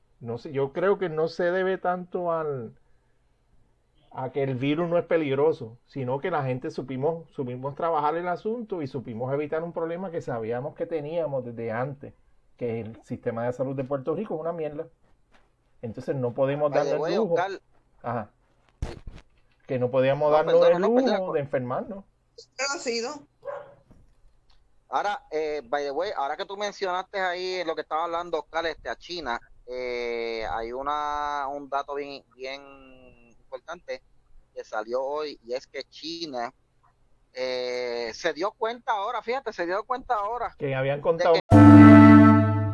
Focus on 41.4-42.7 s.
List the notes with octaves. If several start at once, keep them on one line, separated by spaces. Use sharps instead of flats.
G#2 A3 D4 E5